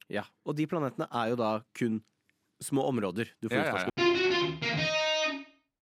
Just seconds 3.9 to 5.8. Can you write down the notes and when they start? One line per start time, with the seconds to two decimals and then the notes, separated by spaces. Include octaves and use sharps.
3.98 F4
4.15 F#4
4.31 F4
4.63 A#3
4.79 D#4